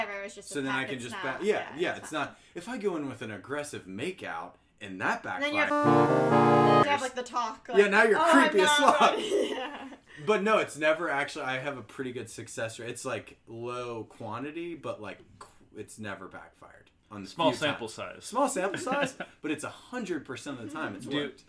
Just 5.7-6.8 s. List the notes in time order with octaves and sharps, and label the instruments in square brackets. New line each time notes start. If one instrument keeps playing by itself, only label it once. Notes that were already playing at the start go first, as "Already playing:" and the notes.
Already playing: [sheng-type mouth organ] D4
[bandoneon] A#2 D3
[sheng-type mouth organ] A#3
[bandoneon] C3 D#3
[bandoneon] A#2 D3 [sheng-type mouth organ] G#4
[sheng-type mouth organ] D#5